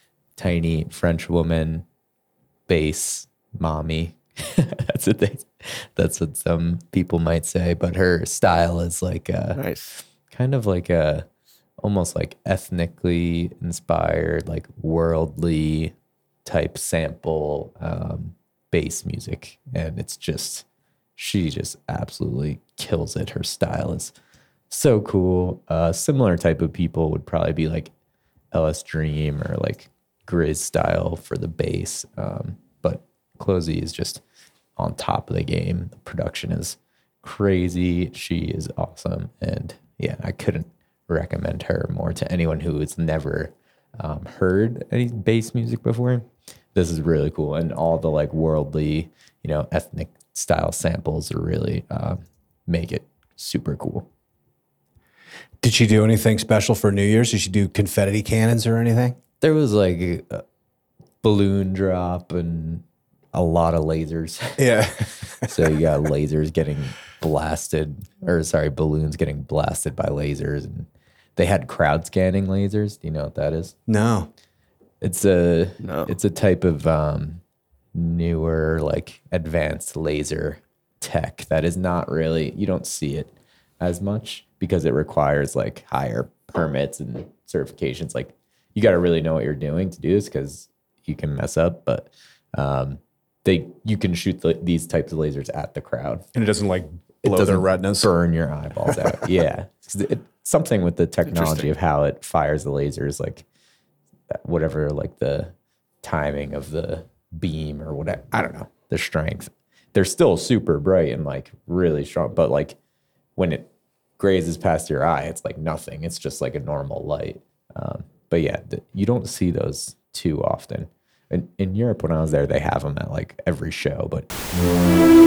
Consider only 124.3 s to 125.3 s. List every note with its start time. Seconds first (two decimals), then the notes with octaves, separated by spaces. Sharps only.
124.50 F2
124.82 E4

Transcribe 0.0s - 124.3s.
tiny French woman bass mommy. that's what they. That's what some people might say, but her style is like a Nice. kind of like a almost like ethnically inspired, like worldly type sample um, bass music, and it's just she just absolutely kills it. Her style is so cool. Uh, similar type of people would probably be like LSDREAM or like Grizz style for the bass, um, Clozee is just on top of the game. The production is crazy. She is awesome, and yeah, I couldn't recommend her more to anyone who has never um, heard any bass music before. This is really cool, and all the like worldly, you know, ethnic style samples are really uh, make it super cool. Did she do anything special for New Year's? Did she do confetti cannons or anything? There was like a balloon drop and a lot of lasers. Yeah. so you got lasers getting blasted, or sorry, balloons getting blasted by lasers, and they had crowd scanning lasers. Do you know what that is? no. It's a No. it's a type of um, newer, like advanced laser tech that is not really you don't see it as much because it requires like higher permits and certifications. Like you got to really know what you're doing to do this because you can mess up. But um, they you can shoot the, these types of lasers at the crowd And it doesn't like blow their doesn't retinas. burn your eyeballs out. yeah, it, something with the technology of how it fires the lasers, like whatever, like the timing of the beam or whatever. I don't know the strength. They're still super bright and like really strong, but like when it grazes past your eye, it's like nothing. It's just like a normal light. Um, but yeah, th- you don't see those too often. In, in Europe, when I was there, they have them at like every show, but